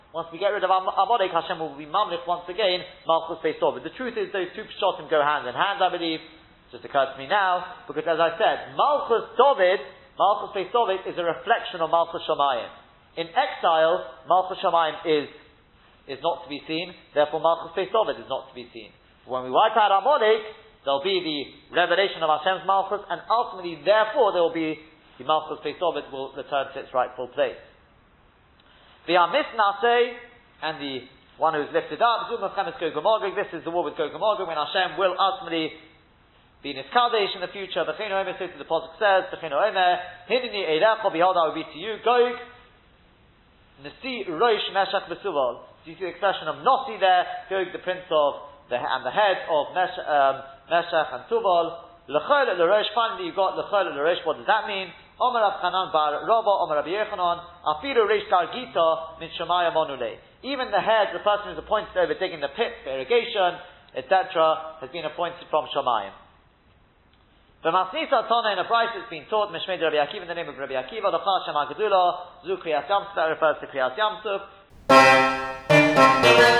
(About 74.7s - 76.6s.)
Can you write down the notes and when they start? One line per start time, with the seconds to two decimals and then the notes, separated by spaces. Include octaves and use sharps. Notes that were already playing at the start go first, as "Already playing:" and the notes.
74.90 C3 C4
75.70 D3 D4
75.96 C3 C4
76.23 A#2 A#3
76.38 A#3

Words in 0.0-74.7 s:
Once we get rid of Amalek, Hashem will be Mamlich once again, Malchus based over. The truth is, those two shotim go hand in hand, I believe just occurred to me now, because as I said, Malchus David, Malchus Beis David is a reflection of Malchus Shamayim. In exile, Malchus Shamayim is, is not to be seen, therefore Malchus Beis David is not to be seen. When we wipe out Amalek, there'll be the revelation of Hashem's Malchus, and ultimately, therefore, there will be the Malchus Beis David will return to its rightful place. The Amis Nase, and the one who's lifted up, This is the war with Gog Magog, when Hashem will ultimately be Niskadesh in the future. The Chino Omer says, the Pasuk says, the Chino Omer, Hinini Eirecha, behold, I will be to you, Gog, Nasi Rosh Meshach Besuval. So you see the expression of Nasi there, Gog, the prince of, the, and the head of Mesh, um, Meshach and Tuval. Lechol L'Rosh, finally you've got Lechol L'Rosh, what does that mean? Omer Rav Bar Rabba, Omer Rabbi Yechanan, Afiru Reish Gargita, Min Shemaya Monule. Even the head, the person who's appointed over digging the pit for irrigation, etc., has been appointed from Shemayim. The Masnisa Tona in a price has been taught, Mishmed Rabbi Akiva, in the name of Rabbi Akiva, the Chal Shem HaGedula, Zu Kriyas Yamsuf, that refers to Kriyas Yamsuf,